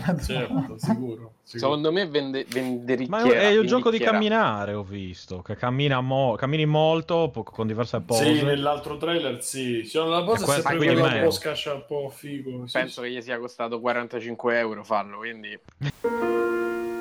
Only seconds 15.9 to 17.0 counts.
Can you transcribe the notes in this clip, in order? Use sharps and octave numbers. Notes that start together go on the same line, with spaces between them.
A#3
F4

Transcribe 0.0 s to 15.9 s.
certo sicuro. Secondo me vende, vendericchia. Ma è il gioco di camminare, ho visto. Che cammina mo- cammini molto po- con diverse pose. Sì, nell'altro trailer sì. Cioè, la cosa è sempre un po' scascia un po' figo. sì, Penso che gli sia costato 45 euro farlo, quindi sì.